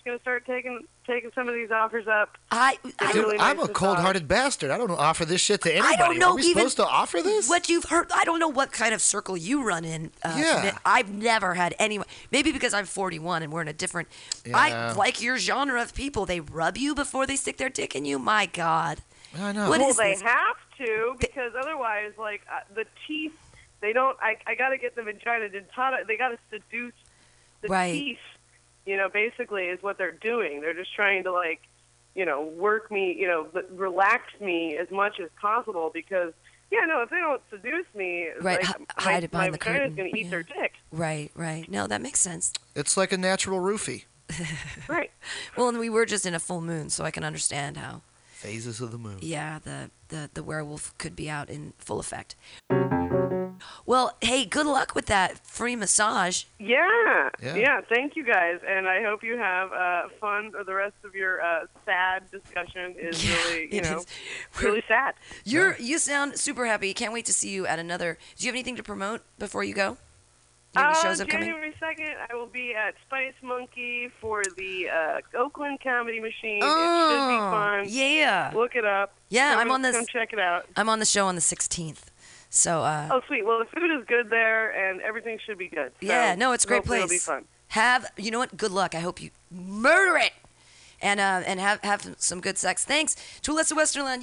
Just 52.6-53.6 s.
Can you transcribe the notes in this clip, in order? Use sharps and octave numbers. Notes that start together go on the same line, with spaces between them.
C3 F#3 C#4
F2
C3 F#3 C#4
F#3